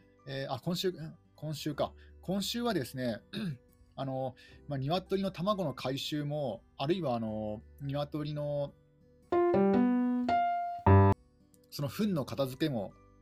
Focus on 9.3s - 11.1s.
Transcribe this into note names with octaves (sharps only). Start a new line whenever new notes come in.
F4
G3
B3
F5
G2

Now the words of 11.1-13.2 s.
その糞の片付けも